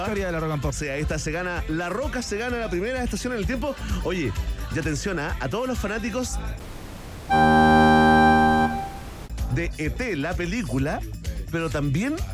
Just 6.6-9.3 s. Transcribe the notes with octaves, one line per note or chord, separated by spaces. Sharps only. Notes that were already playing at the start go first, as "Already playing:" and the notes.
D#2 G5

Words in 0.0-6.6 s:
historia de la Rock and Pop. Sí, ahí está, se gana. La Roca se gana la primera estación en el tiempo. Oye, y atención ¿ah? a todos los fanáticos